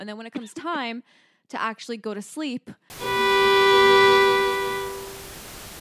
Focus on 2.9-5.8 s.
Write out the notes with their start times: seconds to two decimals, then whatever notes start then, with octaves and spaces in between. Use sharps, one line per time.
3.04 G4 B4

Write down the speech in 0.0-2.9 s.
And then when it comes time to actually go to sleep,